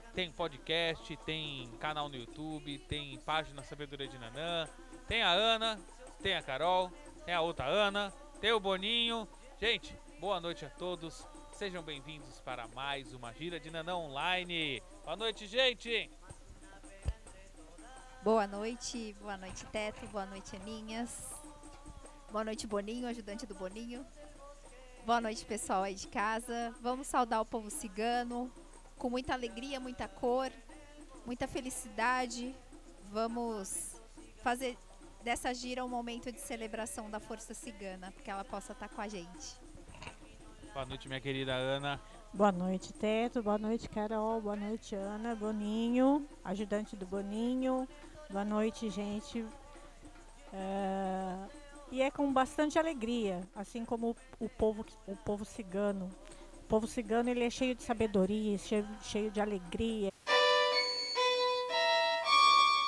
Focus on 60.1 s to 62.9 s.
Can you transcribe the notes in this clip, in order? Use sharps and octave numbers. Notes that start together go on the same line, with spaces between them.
B4 D5
C#7
B4
E5 A#5
C#6 D6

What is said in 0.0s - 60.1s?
tem podcast, tem canal no YouTube, tem página Sabedoria de Nanã, tem a Ana, tem a Carol, tem a outra Ana, tem o Boninho. Gente, Boa noite a todos. Sejam bem-vindos para mais uma gira de Nanã Online. Boa noite, gente. Boa noite, boa noite, Teto, boa noite, Aninhas. Boa noite, Boninho, ajudante do Boninho. Boa noite, pessoal aí de casa. Vamos saudar o povo cigano com muita alegria, muita cor, muita felicidade. Vamos fazer dessa gira um momento de celebração da força cigana, porque ela possa estar com a gente. Boa noite, minha querida Ana. Boa noite, Teto. Boa noite, Carol. Boa noite, Ana. Boninho, ajudante do Boninho. Boa noite, gente. É... E é com bastante alegria, assim como o povo, o povo cigano. O povo cigano ele é cheio de sabedoria, cheio, cheio de alegria.